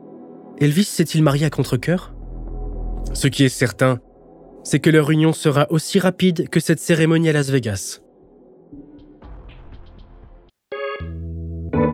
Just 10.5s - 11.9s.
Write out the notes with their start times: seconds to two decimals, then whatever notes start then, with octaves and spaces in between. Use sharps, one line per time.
10.72 G#4 C#5
11.00 E2
11.73 D#2 D4 A4 B4 B5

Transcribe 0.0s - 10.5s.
Elvis s'est-il marié à contre-coeur? Ce qui est certain, c'est que leur union sera aussi rapide que cette cérémonie à Las Vegas.